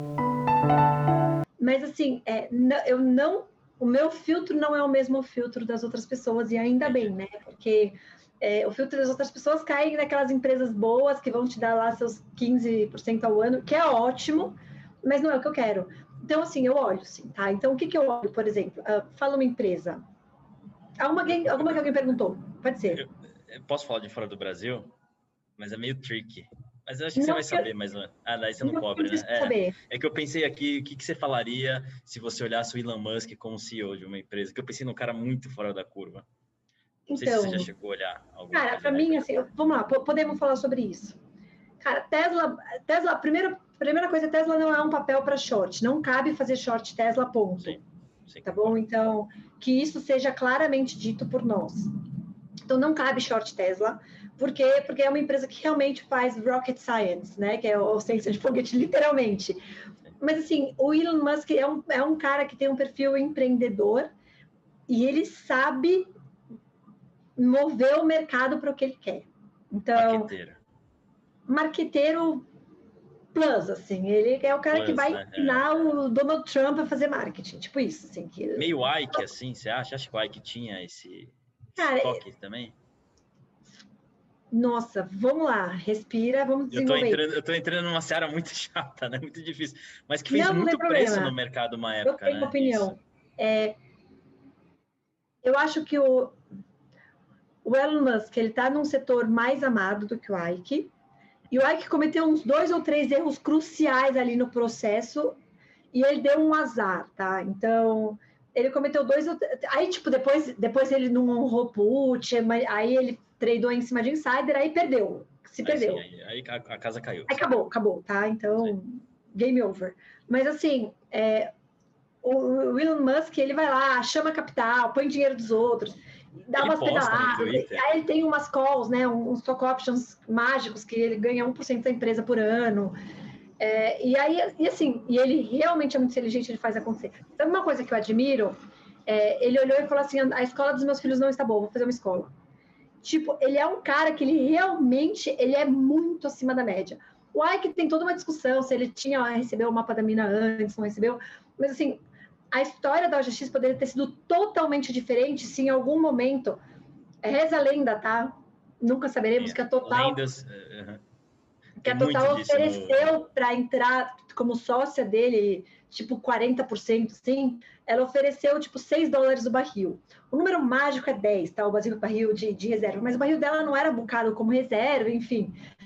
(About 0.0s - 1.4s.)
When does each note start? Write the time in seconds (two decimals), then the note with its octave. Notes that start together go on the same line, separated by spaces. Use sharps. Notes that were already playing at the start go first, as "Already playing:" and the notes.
Already playing: D3
0.18 B3 B5
0.47 A5
0.63 D3
0.69 F#5
0.78 A5
1.07 E4 F#5